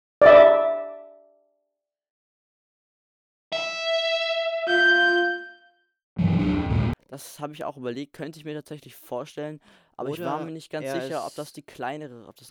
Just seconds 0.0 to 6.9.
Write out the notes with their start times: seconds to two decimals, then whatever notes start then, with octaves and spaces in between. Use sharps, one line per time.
0.22 D5 E5
3.52 E5
4.68 F4 G6
6.19 G2 B2 E3 F#3
6.39 D2 F#3 D4
6.54 F2
6.70 E2 A#2 D3 G#3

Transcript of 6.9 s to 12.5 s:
Das habe ich auch überlegt, könnte ich mir tatsächlich vorstellen, aber ich war Oder mir nicht ganz er sicher, ob das die kleinere, ob das